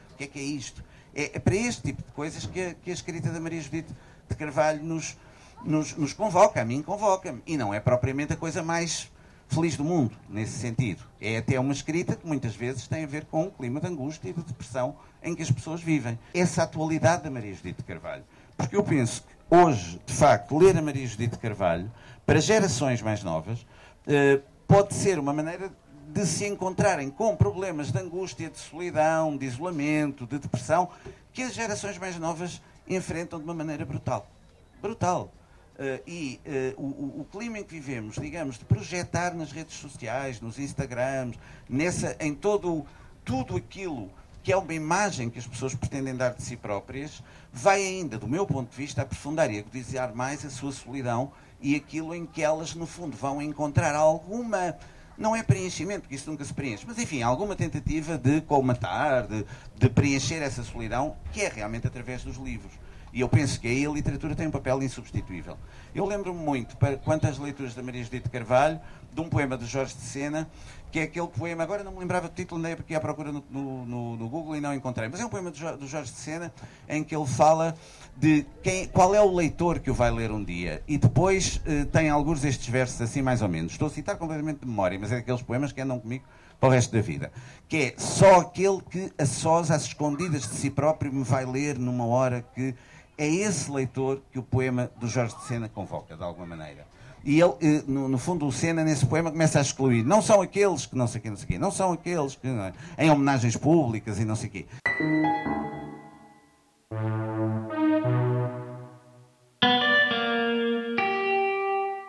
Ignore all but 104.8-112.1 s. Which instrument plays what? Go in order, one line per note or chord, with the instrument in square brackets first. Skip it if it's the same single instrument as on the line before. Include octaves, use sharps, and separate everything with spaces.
[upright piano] B6
D#3
G#5
D2
[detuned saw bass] A2
D#4
B2
[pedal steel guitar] B3
D5
A#3
G4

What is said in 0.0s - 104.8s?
O que é que é isto? É, é para este tipo de coisas que a, que a escrita da Maria Judite de Carvalho nos, nos, nos convoca, a mim convoca-me. E não é propriamente a coisa mais feliz do mundo, nesse sentido. É até uma escrita que muitas vezes tem a ver com o clima de angústia e de depressão em que as pessoas vivem. Essa atualidade da Maria Judite Carvalho. Porque eu penso que hoje, de facto, ler a Maria Judite Carvalho, para gerações mais novas, eh, pode ser uma maneira de se encontrarem com problemas de angústia, de solidão, de isolamento, de depressão, que as gerações mais novas enfrentam de uma maneira brutal. Brutal. Uh, e uh, o, o, clima em que vivemos, digamos, de projetar nas redes sociais, nos Instagrams, nessa, em todo tudo aquilo que é uma imagem que as pessoas pretendem dar de si próprias, vai ainda, do meu ponto de vista, aprofundar e agudizar mais a sua solidão e aquilo em que elas, no fundo, vão encontrar alguma. Não é preenchimento, porque isso nunca se preenche, mas enfim, alguma tentativa de colmatar, de, de preencher essa solidão, que é realmente através dos livros. E eu penso que aí a literatura tem um papel insubstituível. Eu lembro-me muito, para, quanto às leituras da Maria Judite Carvalho, de um poema de Jorge de Sena, que é aquele poema, agora não me lembrava do título, andei porque à procura no, no, no, Google e não encontrei, mas é um poema do Jorge de Sena em que ele fala de quem, qual é o leitor que o vai ler um dia. E depois eh, tem alguns destes versos assim, mais ou menos. Estou a citar completamente de memória, mas é daqueles poemas que andam comigo para o resto da vida. Que é só aquele que a sós, às escondidas de si próprio, me vai ler numa hora que é esse leitor que o poema do Jorge de Sena convoca, de alguma maneira. E ele, eh, no, no, fundo, o Sena, nesse poema, começa a excluir. Não são aqueles que não sei o quê, não sei o quê. Não são aqueles que... Não é, em homenagens públicas e não sei o quê.